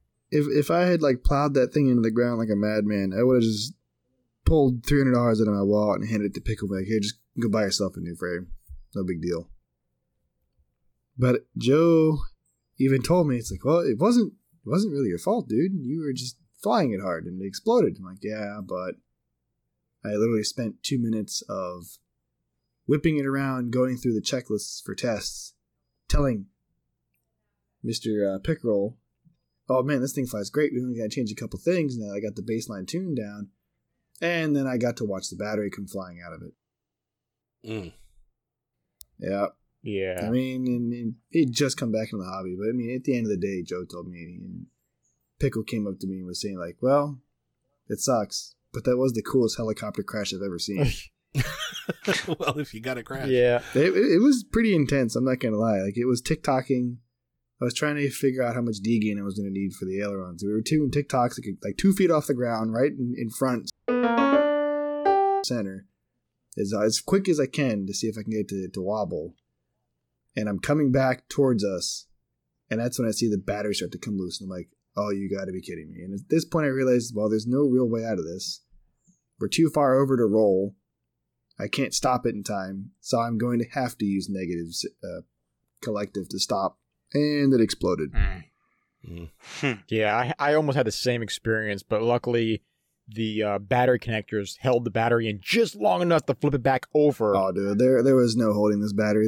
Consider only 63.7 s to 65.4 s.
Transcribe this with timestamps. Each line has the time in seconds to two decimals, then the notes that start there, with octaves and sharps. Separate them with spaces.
63.88 B3
64.03 A#3
64.18 C#4
64.32 D4
65.05 G4